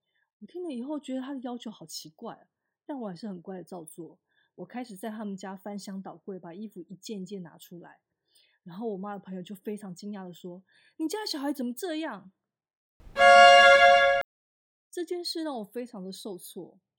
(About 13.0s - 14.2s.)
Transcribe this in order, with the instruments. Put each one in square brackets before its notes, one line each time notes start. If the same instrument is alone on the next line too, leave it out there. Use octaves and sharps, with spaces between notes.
[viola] C#5 F5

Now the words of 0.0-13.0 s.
我听了以后觉得她的要求好奇怪，但我还是很乖的照做。我开始在他们家翻箱倒柜，把衣服一件一件拿出来。然后我妈的朋友就非常惊讶的说：“你家小孩怎么这样？”